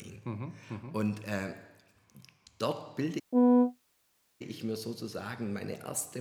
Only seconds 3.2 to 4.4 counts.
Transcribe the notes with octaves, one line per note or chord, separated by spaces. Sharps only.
B3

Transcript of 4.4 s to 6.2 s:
ich mir sozusagen meine erste